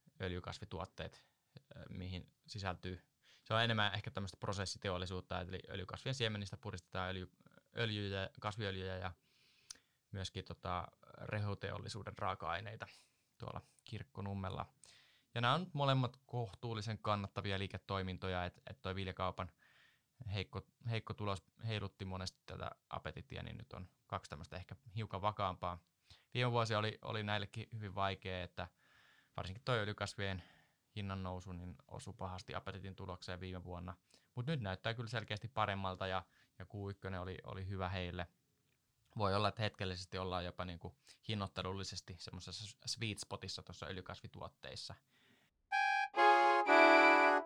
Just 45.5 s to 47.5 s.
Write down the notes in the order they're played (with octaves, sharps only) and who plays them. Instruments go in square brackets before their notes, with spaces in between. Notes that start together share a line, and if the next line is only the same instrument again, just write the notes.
[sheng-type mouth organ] G5 G#5
[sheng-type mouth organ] F4 C#5 C6 [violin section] G#4
[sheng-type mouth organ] D4 F#4 G#4 [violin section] E4 D7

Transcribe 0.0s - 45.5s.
öljykasvituotteet, mihin sisältyy se on enemmän ehkä tämmöistä prosessiteollisuutta, eli öljykasvien siemenistä puristetaan öljy, öljyjä, kasviöljyjä ja myöskin tota, rehuteollisuuden raaka-aineita tuolla kirkkonummella. Ja nämä on molemmat kohtuullisen kannattavia liiketoimintoja, että et toi viljakaupan heikko, heikko tulos heilutti monesti tätä apetitia, niin nyt on kaksi tämmöistä ehkä hiukan vakaampaa. Viime vuosi oli, oli näillekin hyvin vaikea, että varsinkin toi öljykasvien hinnan nousu niin osui pahasti Appetitin tulokseen viime vuonna. Mutta nyt näyttää kyllä selkeästi paremmalta ja, ja Q1 oli, oli hyvä heille. Voi olla, että hetkellisesti ollaan jopa niin kuin hinnoittelullisesti semmoisessa sweet spotissa tuossa öljykasvituotteissa.